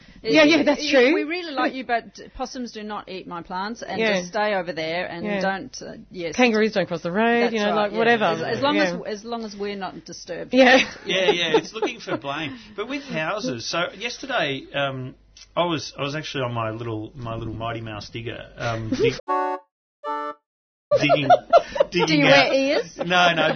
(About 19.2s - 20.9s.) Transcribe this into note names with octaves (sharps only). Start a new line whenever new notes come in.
D4 F#4 C#5
D4 A4 D5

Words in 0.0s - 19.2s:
Yeah, yeah, that's true. We really like you, but possums do not eat my plants, and Yeah. just stay over there and Yeah. don't. Uh, yes, Kangaroos don't cross the road. That's you know, right, like yeah. whatever. As, as long yeah. as as long as we're not disturbed. yeah. Yeah, yeah, it's looking for blame. But with houses, so yesterday um, I was I was actually on my little my little Mighty Mouse digger um, dig,